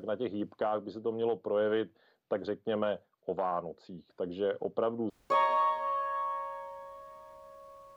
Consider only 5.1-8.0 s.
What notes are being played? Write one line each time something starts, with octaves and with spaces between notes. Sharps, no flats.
C#5 D#5 A#5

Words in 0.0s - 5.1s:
na těch jípkách by se to mělo projevit, tak řekněme, o Vánocích. Takže opravdu